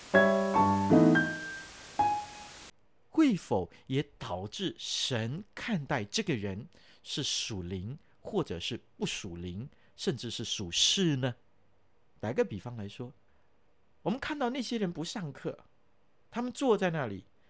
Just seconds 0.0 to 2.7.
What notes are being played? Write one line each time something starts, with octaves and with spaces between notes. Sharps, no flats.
G3 C#5 E5 G#6
G2 A5 C#6
E3 A3 B3 D#4
G6
G#5